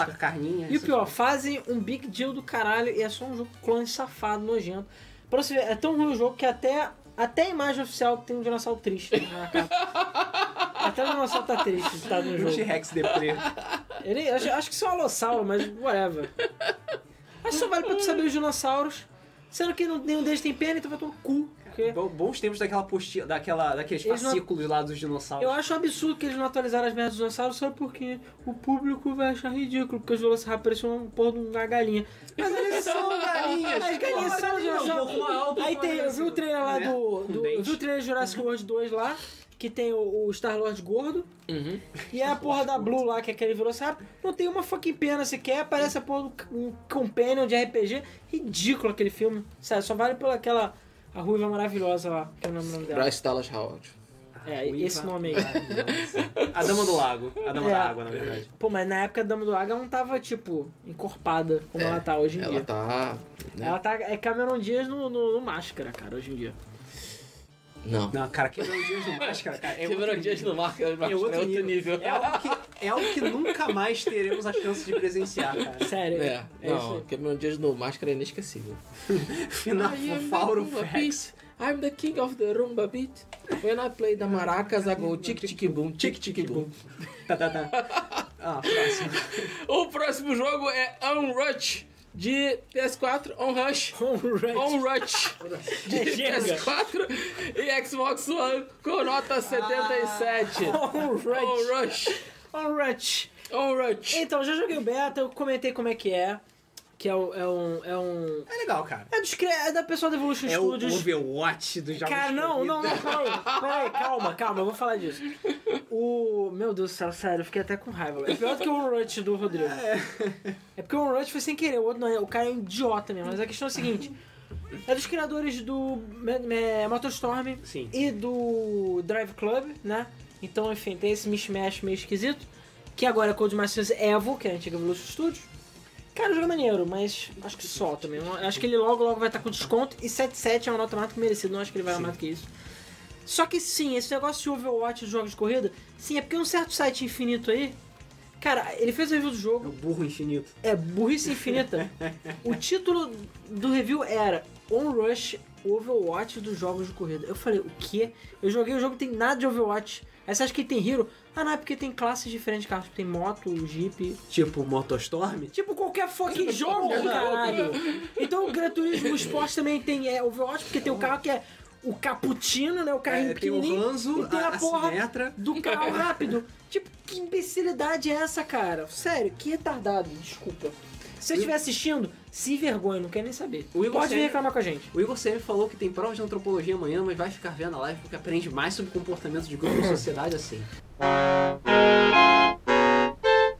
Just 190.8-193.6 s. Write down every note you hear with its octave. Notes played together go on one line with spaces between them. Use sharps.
C#3 F#3
B2 G#3 A#4
F#2 A2 F4 G#5 C6
B2 B3 C#4 G#4 A#5
A4 C5 A5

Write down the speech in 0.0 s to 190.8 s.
ataca carninha. E o pior, coisas. fazem um big deal do caralho e é só um jogo clone safado, nojento. Pra você ver, é tão ruim o jogo que até, até a imagem oficial tem um dinossauro triste na capa. até o dinossauro tá triste, tá no jogo. T-Rex deprê. Ele, acho, acho que isso é um alossauro, mas whatever. Mas só vale pra tu saber os dinossauros. Sendo que não- nenhum deles tem pena, então vai tomar cu. Porque Bo- Bons tempos daquela postilha, daquela, daqueles Eles não- fascículos lá dos dinossauros. eu acho um absurdo que eles não atualizaram as merdas dos dinossauros só porque o público vai achar ridículo, porque os Velociraptor pareciam um porra de uma galinha. Mas eles são galinhas! As galinhas são dinossauros. Aí tem, eu vi o trailer lá Né? do. Do eu vi o trailer de Jurassic World 2 lá, que tem o, o Star-Lord gordo. Uhum. E é a porra da Blue lá, que é aquele Velociraptor. Não tem uma fucking pena sequer. Parece a porra do um companion de RPG. Ridículo aquele filme. Sério, só vale pela aquela. A ruiva maravilhosa lá, que é o nome dela. Bryce Dallas Howard. É, Ruiva. esse nome aí. A Dama do Lago. A Dama É. da Água, na verdade. Pô, mas na época a Dama do Lago ela não tava, tipo, encorpada como ela tá hoje em Ela dia. tá. né? Ela tá. É Cameron Diaz no, no, no máscara, cara, hoje em dia. Não. Não, cara, Dias no Máscara, cara, é Dias no marca, É outro, nível. nível. É, algo que, é algo que nunca mais teremos a chance de presenciar, cara. Sério. É, isso não, aí. Cameron Dias no máscara é inesquecível. Final Fauro Facts. I'm the king of the rumba beat. When I play the maracas, I go tic tic boom, tic tic boom. Tá, tá, tá. Ah, próximo. O próximo jogo é Unrush de PS4, Onrush. Alright. Onrush de Chega. PS4 e Xbox One com nota 77. Alright. Onrush. Alright. Onrush. Então, já joguei o beta, eu comentei como é que é. Que é, o- é um. É um. É legal, cara. É, dos, é da pessoa da Evolution É o Studios. Overwatch dos jogos Cara, não, não, não, peraí, peraí, calma, calma, eu vou falar disso. O. Meu Deus do céu, sério, eu fiquei até com raiva. É pior do que o Onrush do Rodrigo. É porque o Onrush foi sem querer, o outro não é. O cara é um idiota mesmo. Mas a questão é a seguinte: é dos criadores do Motorstorm Sim. e do Drive Club, né? Então, enfim, tem esse mishmash meio esquisito. Que agora é Codemasters Evo, que é a antiga Evolution Studios. Cara, o jogo é maneiro, mas acho que só também. Acho que ele logo logo vai estar com desconto. E 7.7 é uma nota mais que merecido, não acho que ele vai mais do que isso. Só que sim, esse negócio de Overwatch de jogos de corrida, sim, é porque um certo site infinito aí. Cara, ele fez o review do É o jogo, burro infinito. é burrice infinita. o título do review era On Rush Overwatch dos jogos de corrida. Eu falei, o quê? Eu joguei o jogo tem nada de Overwatch. Aí você acha que tem Hero? Ah, não, é porque tem classes diferentes de carros. Tem moto, jeep, Tipo Motostorm. Tipo qualquer fucking jogo, caralho. Então o Gran Turismo Sport também tem é, Overwatch, porque tem o carro que é o Cappuccino, né? O carrinho É, tem o pequenininho. Ranzo, e tem a, a- a porra Simetra. do carro rápido. Tipo, que imbecilidade é essa, cara? Sério, que retardado, desculpa. Se você estiver assistindo, se envergonha, não quer nem saber. O Igor Pode vir reclamar com a gente. O Igor sempre falou que tem prova de antropologia amanhã, mas vai ficar vendo a live porque aprende mais sobre comportamento de grupo e sociedade assim.